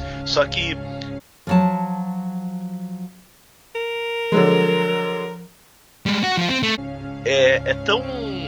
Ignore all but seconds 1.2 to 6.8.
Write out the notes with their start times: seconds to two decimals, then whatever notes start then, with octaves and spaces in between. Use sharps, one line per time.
1.47 F3 F#3 A5
3.75 A#4
4.32 D3 F3 F#3 G#3
6.06 G3 G#3
6.23 F#4
6.37 F3 F4
6.49 C4
6.63 A3